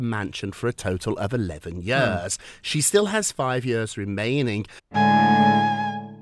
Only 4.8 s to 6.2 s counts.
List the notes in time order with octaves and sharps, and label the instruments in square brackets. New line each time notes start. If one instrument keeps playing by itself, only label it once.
[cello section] A2 D3 G#3 [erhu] G#5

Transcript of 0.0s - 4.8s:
mansion for a total of 11 years. She still has five years remaining.